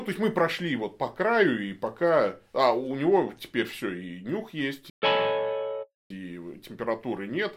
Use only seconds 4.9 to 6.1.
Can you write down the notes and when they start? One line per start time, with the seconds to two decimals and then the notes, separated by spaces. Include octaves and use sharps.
5.03 A4 C#5 D#5 G#5 A5 B5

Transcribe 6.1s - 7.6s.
и температуры нет,